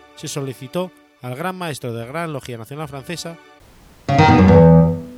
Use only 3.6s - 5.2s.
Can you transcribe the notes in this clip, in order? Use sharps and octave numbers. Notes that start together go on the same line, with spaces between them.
C#3
D#3
B2
F#2
E2